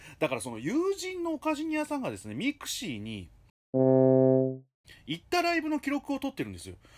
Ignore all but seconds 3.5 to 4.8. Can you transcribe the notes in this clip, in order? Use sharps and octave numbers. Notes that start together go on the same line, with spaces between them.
C3